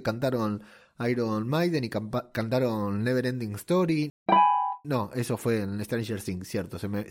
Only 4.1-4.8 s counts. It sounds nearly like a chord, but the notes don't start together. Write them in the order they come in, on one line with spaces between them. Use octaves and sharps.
G5 B5 G#5